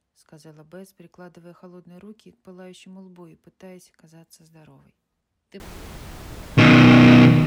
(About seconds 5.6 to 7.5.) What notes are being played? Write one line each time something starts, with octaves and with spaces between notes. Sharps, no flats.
B2 D#3